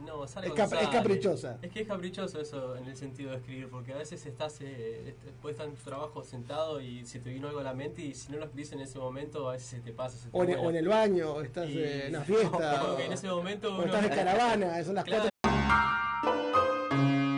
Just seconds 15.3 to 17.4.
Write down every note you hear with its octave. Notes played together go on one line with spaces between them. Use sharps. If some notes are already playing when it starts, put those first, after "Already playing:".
C#2
A#5 D6 E6 F6 G6 C7
D4 B4
C5 C6 D#6
C#3